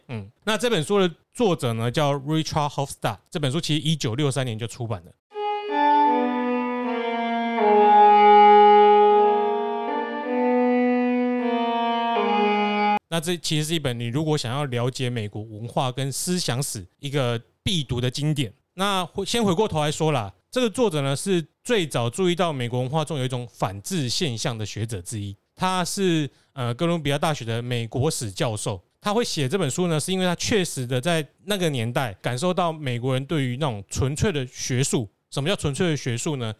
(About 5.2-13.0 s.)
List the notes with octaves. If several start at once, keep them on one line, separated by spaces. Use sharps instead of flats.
G#4
D4
B3
A#3
G#3
A#3
D4
B3
A#3
G#3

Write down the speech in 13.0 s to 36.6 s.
那这其实是一本你如果想要了解美国文化跟思想史一个必读的经典。那回先回过头来说啦，这个作者呢是最早注意到美国文化中有一种反制现象的学者之一，他是呃哥伦比亚大学的美国史教授。他会写这本书呢，是因为他确实的在那个年代感受到美国人对于那种纯粹的学术什么叫纯粹的学术呢？